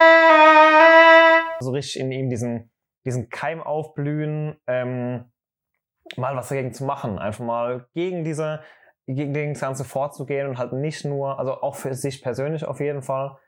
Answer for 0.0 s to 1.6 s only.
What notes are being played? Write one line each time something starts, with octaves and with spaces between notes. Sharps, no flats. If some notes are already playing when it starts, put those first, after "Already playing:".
Already playing: E4
D#4
E4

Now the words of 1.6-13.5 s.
so richtig in ihm diesen, diesen Keim aufblühen, ähm, mal was dagegen zu machen, einfach mal gegen diese, gegen das Ganze vorzugehen und halt nicht nur, also auch für sich persönlich auf jeden Fall,